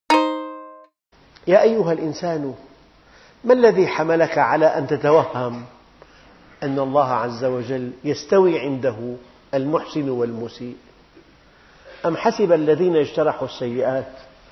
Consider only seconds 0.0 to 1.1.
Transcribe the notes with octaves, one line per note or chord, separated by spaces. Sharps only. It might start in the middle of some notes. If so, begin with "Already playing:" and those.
D#4 C5